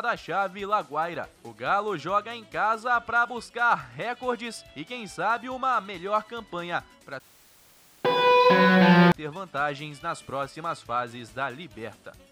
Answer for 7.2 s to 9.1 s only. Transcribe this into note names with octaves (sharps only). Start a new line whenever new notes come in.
B4
F#3
F3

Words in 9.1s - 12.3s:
ter vantagens nas próximas fases da Liberta.